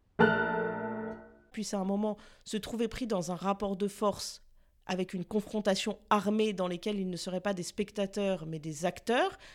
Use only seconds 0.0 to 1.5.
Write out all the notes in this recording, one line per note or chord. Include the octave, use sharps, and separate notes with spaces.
A#1 A3 A#4 A5 F6 F#6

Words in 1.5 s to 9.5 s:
puissent à un moment se trouver pris dans un rapport de force avec une confrontation armée dans laquelle ils ne seraient pas des spectateurs mais des acteurs,